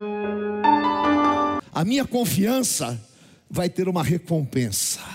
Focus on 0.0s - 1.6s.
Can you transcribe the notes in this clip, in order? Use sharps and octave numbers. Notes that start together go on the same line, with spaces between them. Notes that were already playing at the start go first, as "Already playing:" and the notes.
Already playing: G#3 G#5
G#3
D4 A5
B5
D4 D6
D6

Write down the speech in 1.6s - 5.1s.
A minha confiança vai ter uma recompensa.